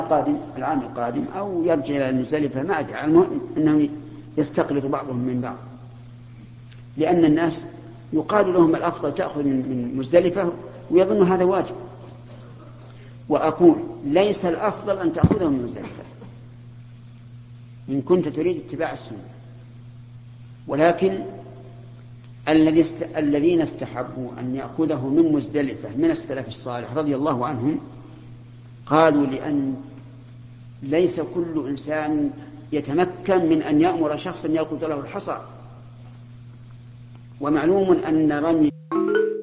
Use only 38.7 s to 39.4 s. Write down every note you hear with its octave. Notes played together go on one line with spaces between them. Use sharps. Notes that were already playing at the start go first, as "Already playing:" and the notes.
Already playing: D#3
E4
G#3 F#4
G#4
A4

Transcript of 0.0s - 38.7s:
قادم العام القادم أو يرجع إلى المزدلفة ما أدري. المهم أنه يستقلط بعضهم من بعض. لأن الناس يقال لهم الأفضل تأخذ من مزدلفة ويظن هذا واجب. وأقول ليس الأفضل أن تأخذه من مزدلفة. إن كنت تريد اتباع السنة. ولكن الذي. الذين استحبوا أن يأخذه من مزدلفة من السلف الصالح رضي الله عنهم قالوا لأن ليس كل إنسان يتمكن من أن يأمر شخصا يلقط له الحصى ومعلوم أن رمي